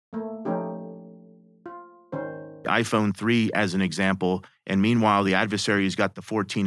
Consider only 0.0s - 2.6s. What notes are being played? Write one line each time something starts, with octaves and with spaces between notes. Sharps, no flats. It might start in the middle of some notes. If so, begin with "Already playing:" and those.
A3 A#3
F3 A3 C#4 D#4 G4
F4
D#3 C#4 C5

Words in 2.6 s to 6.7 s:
iphone 3 as an example. And meanwhile the adversary has got the 14